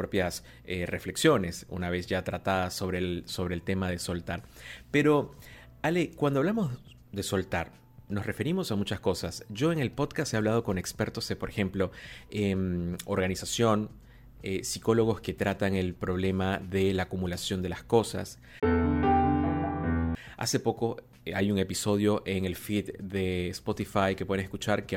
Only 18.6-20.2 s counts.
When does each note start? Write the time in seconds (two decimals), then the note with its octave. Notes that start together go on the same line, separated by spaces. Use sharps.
18.63 E2 A4
18.83 D3
19.03 E2 G4
19.23 D3
19.43 E3
19.64 E3
19.83 E2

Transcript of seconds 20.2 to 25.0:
Hace poco eh, hay un episodio en el feed de Spotify que pueden escuchar que